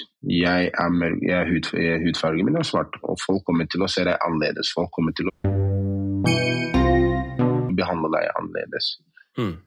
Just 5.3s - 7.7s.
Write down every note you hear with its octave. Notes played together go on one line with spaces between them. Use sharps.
G2
B2 E3 G6 C#7 D#7
C2 C4 F4 A#6
B2 D3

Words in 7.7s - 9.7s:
å behandle deg annerledes. Mm.